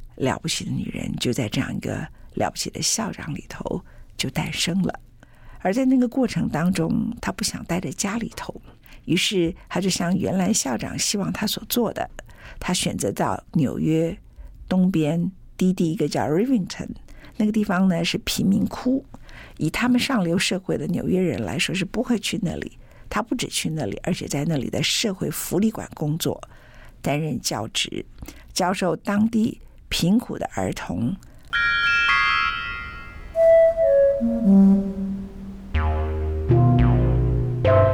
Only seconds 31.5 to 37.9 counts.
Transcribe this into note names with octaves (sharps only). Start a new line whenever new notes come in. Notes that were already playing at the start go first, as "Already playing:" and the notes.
F6 F#6 G#6 A#6 D7
F6 G#6 D7 E7
C#6 D#6 G#6 B6 C7
D#6 E6
E5
C#5
A#3
G3
D#2
B2 D#3 F4
A#1
G2 C5 E5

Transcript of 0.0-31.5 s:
了不起的女人，就在这样一个了不起的校长里头就诞生了。而在那个过程当中，她不想待在家里头，于是他就像原来校长希望他所做的，他选择到纽约 东边低地一个叫 Rivington 那个地方呢，是贫民窟。以他们上流社会的纽约人来说，是不会去那里。他不止去那里，而且在那里的社会福利馆工作，担任教职，教授当地贫苦的儿童